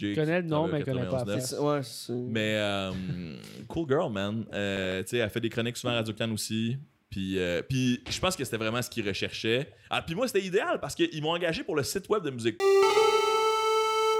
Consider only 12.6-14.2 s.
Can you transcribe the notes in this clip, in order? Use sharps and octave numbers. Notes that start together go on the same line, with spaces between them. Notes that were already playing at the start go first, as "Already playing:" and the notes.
Already playing: G4
A4
G#4
A4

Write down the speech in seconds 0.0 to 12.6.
Je connais le nom, mais je connais pas 91.9. C'est- Ouais, c'est. Mais euh, cool girl, man. Euh, tu sais, elle fait des chroniques souvent à Radio Cannes aussi. Puis, euh, puis je pense que c'était vraiment ce qu'ils recherchaient. Ah, puis moi, c'était idéal parce qu'ils m'ont engagé pour le site web de Musique